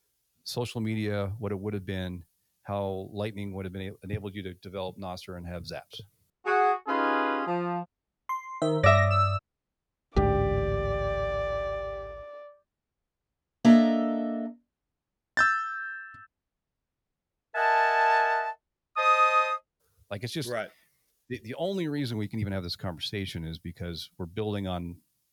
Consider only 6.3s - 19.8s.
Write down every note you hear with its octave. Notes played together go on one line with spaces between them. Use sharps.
F#4 G#4
C#4 D#4 F4 G4 G#4 B4
F3
C6
D#3 C5 E5
G2 D5 E5 D#6 A#6
E6
A1 D2 G#2 G4 D5
A#3 D4 A4 D#5 E5 A#5
E6 G6 A6
A#4 D#5 E5 F#5 G#5 A5
C5 D#5 A5 D#6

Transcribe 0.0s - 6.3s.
social media what it would have been how lightning would have been enabled you to develop nostr and have zaps